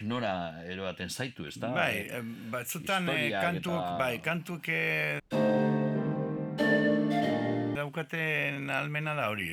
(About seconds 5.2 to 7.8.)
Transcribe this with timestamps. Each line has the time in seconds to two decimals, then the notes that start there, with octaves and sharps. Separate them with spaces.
5.31 D3 A3 D#4 G4 C5
5.95 D#3 G3 C4 G4
6.58 D#3 A3 D4 A4 D5
7.11 F5
7.22 A#2 G3 D4 D#5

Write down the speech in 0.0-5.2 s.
nora eroaten zaitu, ez da? Bai, eh, batzutan eh, historiak kantuk, eta- bai, kantuk eh,